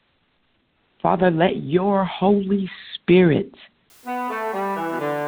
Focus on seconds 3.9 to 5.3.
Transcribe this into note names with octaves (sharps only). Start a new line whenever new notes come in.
B3
A3
G3
E3
B2
D3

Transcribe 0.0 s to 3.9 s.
Father, let your Holy Spirit